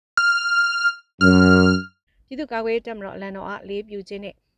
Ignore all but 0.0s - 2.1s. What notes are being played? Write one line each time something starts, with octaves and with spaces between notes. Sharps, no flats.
F6
F#2 F6